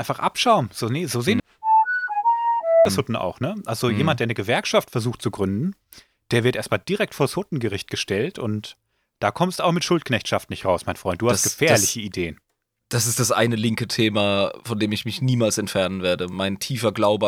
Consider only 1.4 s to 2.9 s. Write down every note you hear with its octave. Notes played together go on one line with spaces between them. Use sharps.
A5
F#6
G#5
A#5
E5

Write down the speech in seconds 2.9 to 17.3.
das Mhm. Hutten auch, ne? Also Mhm. jemand, der eine Gewerkschaft versucht zu gründen, der wird erstmal direkt vors Huttengericht gestellt und da kommst du auch mit Schuldknechtschaft nicht raus, mein Freund. Du hast Das- gefährliche Ideen. das ist das eine linke Thema, von dem ich mich niemals entfernen werde. Mein tiefer Glaube